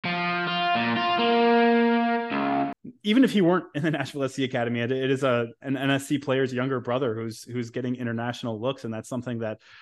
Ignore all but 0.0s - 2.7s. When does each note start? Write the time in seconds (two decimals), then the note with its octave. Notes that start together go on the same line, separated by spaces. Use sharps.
0.05 F3
0.48 F4
0.75 A#2
0.97 F4
1.19 A#3
2.31 C#2